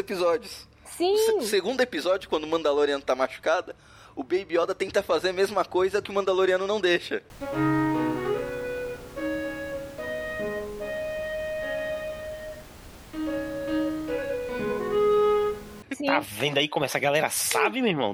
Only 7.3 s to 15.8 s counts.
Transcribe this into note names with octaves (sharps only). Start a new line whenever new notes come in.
C#4
C#3 D#4
B2
F#4
G#4
C#4 B4
D#4 C#5
C#4
C#4
B3 D#5
G#3
C#4 D#5
C#4
D#4
C#4 C#5
D#4
C#4 B4
C#5
B4
B3
G#3
B3
F#4
G#4